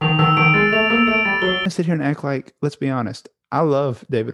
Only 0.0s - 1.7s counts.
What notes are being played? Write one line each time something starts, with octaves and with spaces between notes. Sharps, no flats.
D#3 F7
D#3 E6
D#3 D7
G#3 A6
A3 F7
A#3 E6
A3 D7
G3 A6
F#3 G7